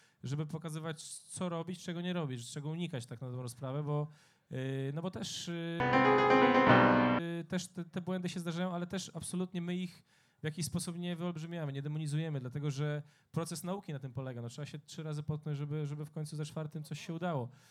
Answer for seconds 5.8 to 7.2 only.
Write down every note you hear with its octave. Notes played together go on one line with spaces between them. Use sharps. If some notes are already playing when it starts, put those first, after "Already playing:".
Already playing: C2 B3
C4
G#4
G#4
C4
B3
C4
B1 B2 G3